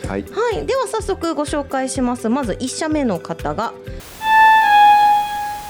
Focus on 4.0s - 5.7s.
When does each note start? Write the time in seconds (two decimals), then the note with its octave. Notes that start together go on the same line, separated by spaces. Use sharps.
4.23 A5
4.63 G#5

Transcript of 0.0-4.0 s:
はい。はい、では早速ご紹介します。まず1社目の方が